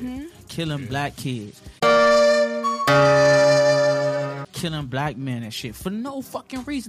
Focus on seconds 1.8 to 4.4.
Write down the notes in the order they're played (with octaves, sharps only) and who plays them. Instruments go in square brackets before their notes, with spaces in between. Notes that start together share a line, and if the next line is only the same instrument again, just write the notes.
[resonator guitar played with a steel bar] A#3 [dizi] D5
[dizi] C#6
[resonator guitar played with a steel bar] C#3 [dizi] D5